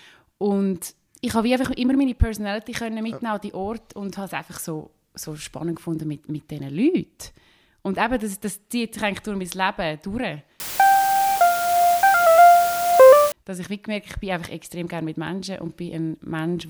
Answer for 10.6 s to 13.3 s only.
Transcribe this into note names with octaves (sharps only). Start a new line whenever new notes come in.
G5
F5
G5
F5
E5
F5
C5
D5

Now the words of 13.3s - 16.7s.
Dass ich wie gemerkt ich bin einfach extrem gerne mit Menschen und bin ein Mensch,